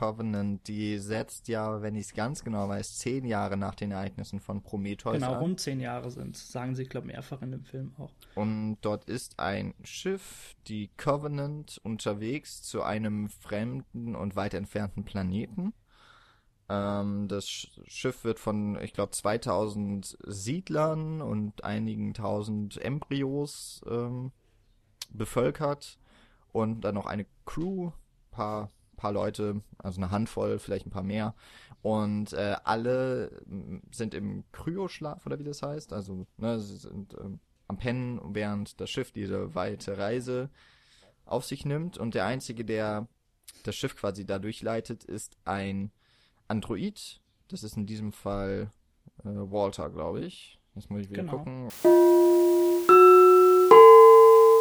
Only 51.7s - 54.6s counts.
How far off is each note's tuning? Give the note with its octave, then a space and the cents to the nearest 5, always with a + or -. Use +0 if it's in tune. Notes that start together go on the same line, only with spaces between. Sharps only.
F4 +0 D#5 +0
F#4 -20 E6 +20
A4 +35 G#5 +0 C6 -40